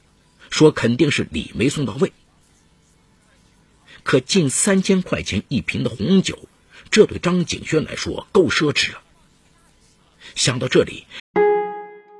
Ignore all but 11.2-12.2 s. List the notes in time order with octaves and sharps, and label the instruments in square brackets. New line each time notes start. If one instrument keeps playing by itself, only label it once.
[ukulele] G#4